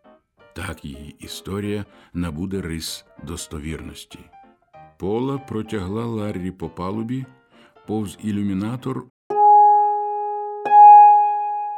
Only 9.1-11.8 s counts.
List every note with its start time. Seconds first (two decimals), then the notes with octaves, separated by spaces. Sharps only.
9.30 G#4
10.65 G#5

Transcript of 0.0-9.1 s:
Так її історія набуде рис достовірності. Пола протягла Ларрі по палубі повз ілюмінатор